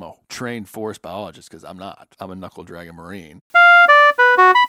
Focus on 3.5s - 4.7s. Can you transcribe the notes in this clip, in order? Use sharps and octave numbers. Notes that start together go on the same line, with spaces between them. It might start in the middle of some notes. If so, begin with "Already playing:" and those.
F5
D5
B4
F#4
B5